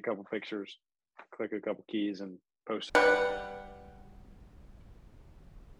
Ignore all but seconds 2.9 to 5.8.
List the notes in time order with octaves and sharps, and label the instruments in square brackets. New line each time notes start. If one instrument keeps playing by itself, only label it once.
[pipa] G3 B4 F#5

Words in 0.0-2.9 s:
a couple pictures, click a couple keys, and post